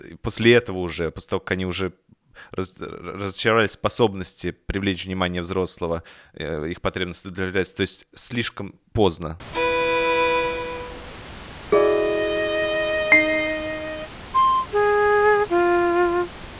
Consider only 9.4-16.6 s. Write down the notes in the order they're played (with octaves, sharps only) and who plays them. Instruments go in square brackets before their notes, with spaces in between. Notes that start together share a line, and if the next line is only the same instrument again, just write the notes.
[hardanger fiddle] E4 B4
[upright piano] E4 F#4 D5 [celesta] G#4 [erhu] D#5
[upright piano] D#4 [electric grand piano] C7
[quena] C6
G#4
F4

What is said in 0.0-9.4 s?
после этого уже, после того, как они уже раз, разочаровались способности привлечь внимание взрослого, э, их потребности удовлетворяются, то есть слишком поздно.